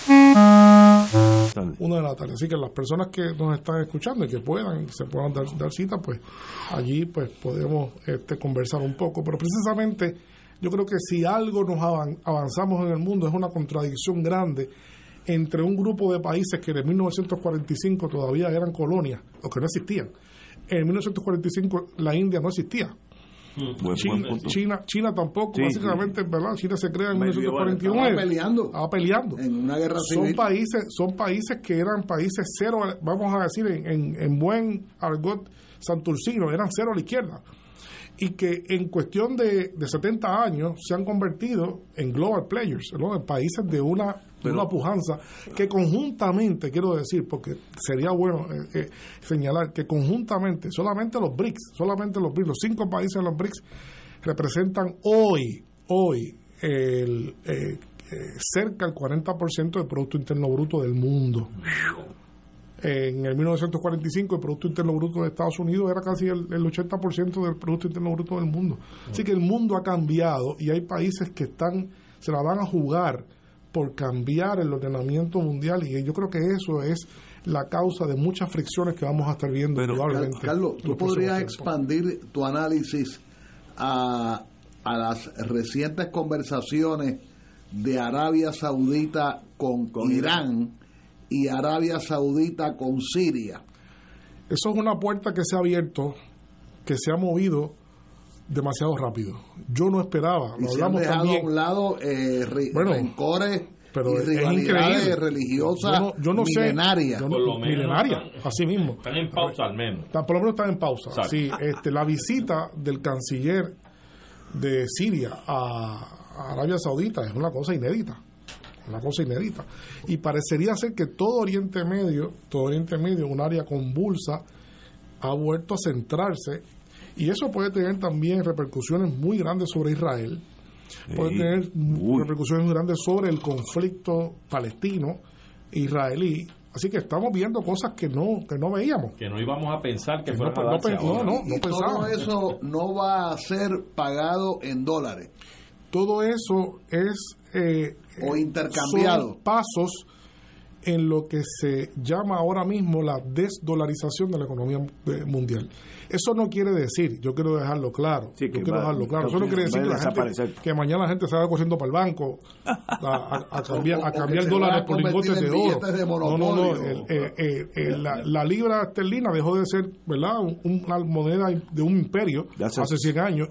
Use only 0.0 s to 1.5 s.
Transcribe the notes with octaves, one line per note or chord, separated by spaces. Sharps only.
C#4
G#3
A2